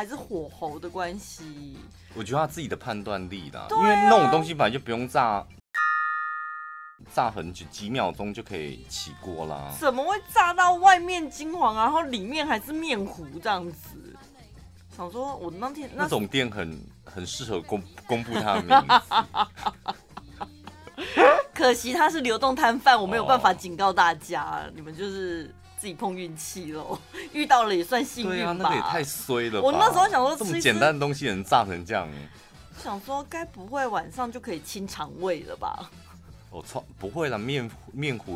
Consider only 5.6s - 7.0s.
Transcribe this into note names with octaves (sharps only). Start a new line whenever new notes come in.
D#6 F6 A6 A#6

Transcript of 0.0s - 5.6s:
还是火候的关系？我觉得他自己的判断力啦，因为那种东西本来就不用炸